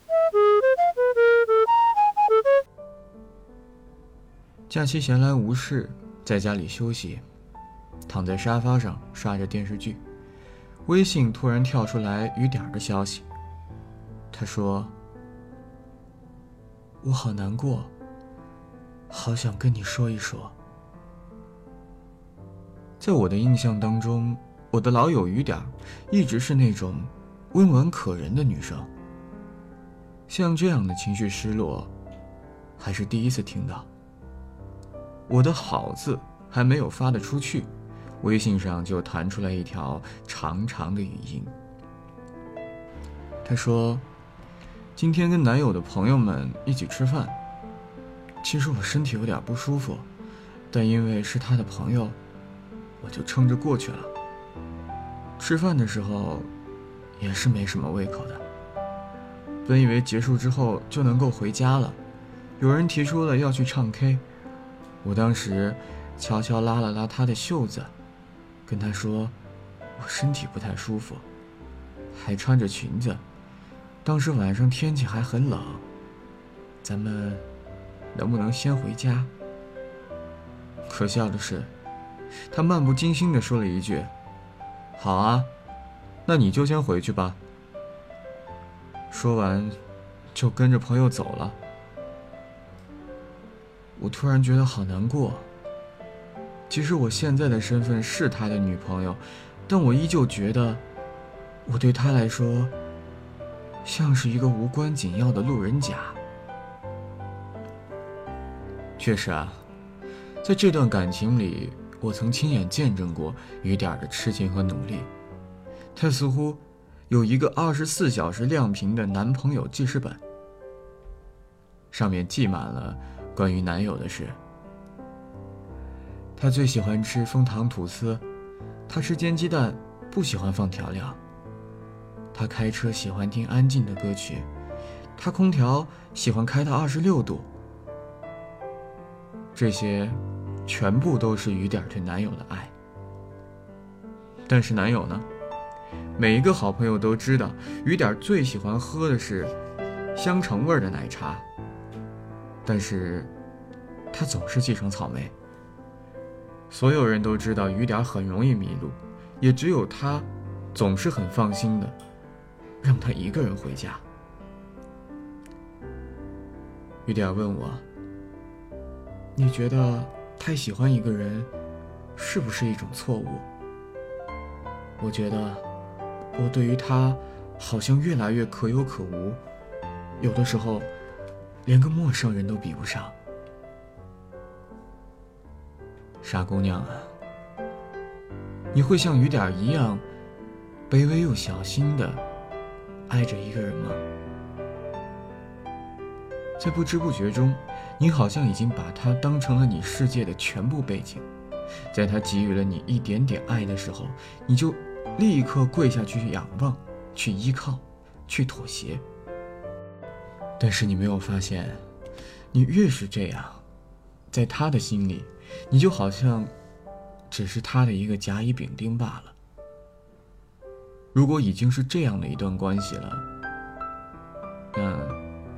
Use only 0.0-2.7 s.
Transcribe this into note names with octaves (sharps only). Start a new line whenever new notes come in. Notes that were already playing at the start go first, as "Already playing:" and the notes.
E5
G#4
C5
F5
B4
A#4
A4
A#5
G#5
G#5
A4
C#5